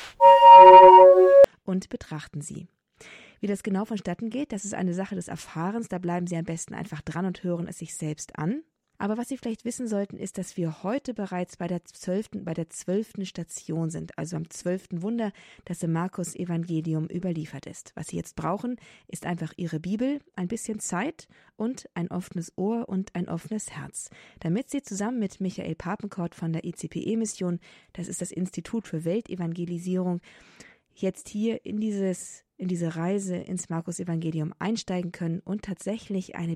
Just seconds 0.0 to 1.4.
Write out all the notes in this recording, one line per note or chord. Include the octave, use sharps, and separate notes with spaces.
C#5 A#5
C#5
F#4
F#4
C#5
C#5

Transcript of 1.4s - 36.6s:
und betrachten sie. Wie das genau vonstatten geht, das ist eine Sache des Erfahrens, da bleiben Sie am besten einfach dran und hören es sich selbst an. Aber was Sie vielleicht wissen sollten, ist, dass wir heute bereits bei der zwölften, bei der zwölften Station sind, also am zwölften Wunder, das im Markus Evangelium überliefert ist. Was Sie jetzt brauchen, ist einfach Ihre Bibel, ein bisschen Zeit und ein offenes Ohr und ein offenes Herz, damit Sie zusammen mit Michael Papenkort von der ICPE-Mission, das ist das Institut für Weltevangelisierung, jetzt hier in dieses in diese Reise ins Markus Evangelium einsteigen können und tatsächlich eine